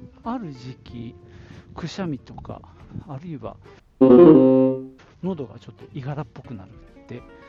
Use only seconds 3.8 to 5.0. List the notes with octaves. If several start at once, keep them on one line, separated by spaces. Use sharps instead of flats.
C3
B2
F3
D#3
C3